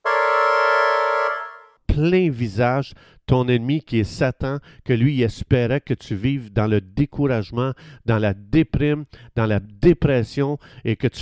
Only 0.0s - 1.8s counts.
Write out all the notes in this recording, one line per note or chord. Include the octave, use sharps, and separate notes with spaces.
A4 A#4 C#5 D5 E5 C6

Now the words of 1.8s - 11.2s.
plein visage ton ennemi qui est Satan, que lui espérait que tu vives dans le découragement, dans la déprime, dans la dépression et que tu